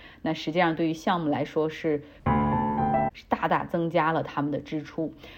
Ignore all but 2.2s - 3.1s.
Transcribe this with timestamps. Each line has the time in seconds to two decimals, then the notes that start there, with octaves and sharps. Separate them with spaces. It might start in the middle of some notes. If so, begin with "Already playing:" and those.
2.26 D2 B5
2.52 D2 A5
2.78 D2 G5
2.94 E5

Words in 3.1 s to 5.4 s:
大大增加了他们的支出。